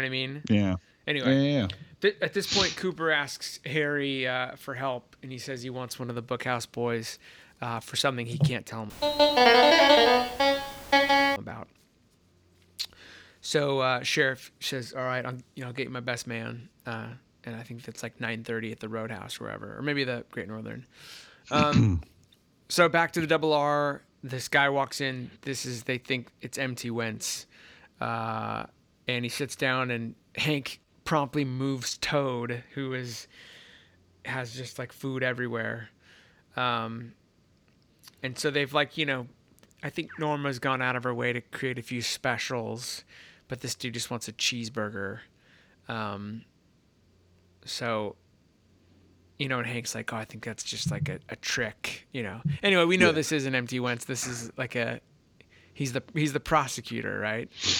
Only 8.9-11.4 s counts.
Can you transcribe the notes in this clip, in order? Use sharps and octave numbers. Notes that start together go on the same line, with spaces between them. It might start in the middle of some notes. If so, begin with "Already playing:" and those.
D4
D4
B3
A#3
B3
D4
E4
C#4
D4
A#3
B3
C#4
C#4
C#4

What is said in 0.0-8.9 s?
know what I mean? yeah. Anyway, Yeah, yeah. Th- at this point, Cooper asks Harry uh, for help, and he says he wants one of the Bookhouse boys uh, for something he can't tell him